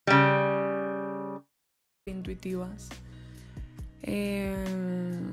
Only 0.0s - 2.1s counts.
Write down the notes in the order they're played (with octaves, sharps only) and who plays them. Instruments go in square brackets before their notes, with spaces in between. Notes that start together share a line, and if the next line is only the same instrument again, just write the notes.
[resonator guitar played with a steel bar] C#3 G3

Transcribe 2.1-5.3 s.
intuitivas eh,